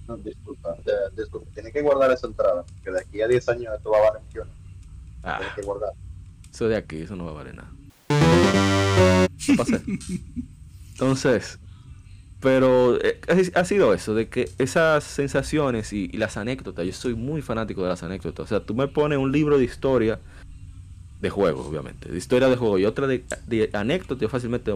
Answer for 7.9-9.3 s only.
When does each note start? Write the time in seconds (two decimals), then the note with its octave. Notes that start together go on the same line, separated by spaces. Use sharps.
8.10 D3
8.21 E2 E3
8.32 F2 F3
8.43 G2 G3
8.54 G2 G3
8.97 F#2 F#3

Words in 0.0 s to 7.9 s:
No, disculpa, de- disculpa. Tienes que guardar esa entrada, que de aquí a 10 años esto va a valer millones. Ah, Tienes que guardar. eso de aquí, eso no va a valer nada.